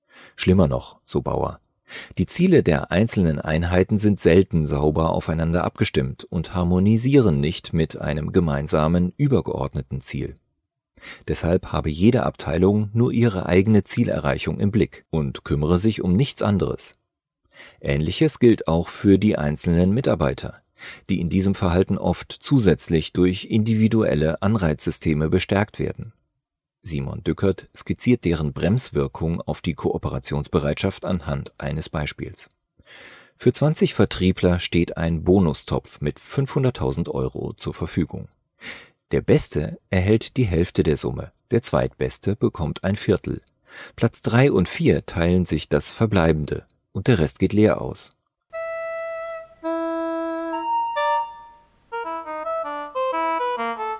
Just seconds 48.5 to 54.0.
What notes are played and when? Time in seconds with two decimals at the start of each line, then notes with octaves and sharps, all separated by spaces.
48.54 E5
49.64 E4
50.53 A#5
50.96 D5
51.92 A#4
52.05 E4
52.26 D#4
52.45 E5
52.65 D4
52.96 C5
53.13 E4
53.40 B4
53.58 A#3
53.78 A4